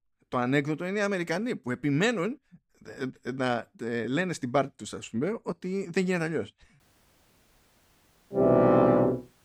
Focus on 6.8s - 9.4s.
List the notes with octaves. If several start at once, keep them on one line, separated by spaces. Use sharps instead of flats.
B1 C3 E3 G3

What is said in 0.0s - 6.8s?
Το ανέκδοτο είναι οι Αμερικανοί που επιμένουν ε, ε, να ε, λένε στην πάρτι τους, ας πούμε, ότι δεν γίνεται αλλιώς.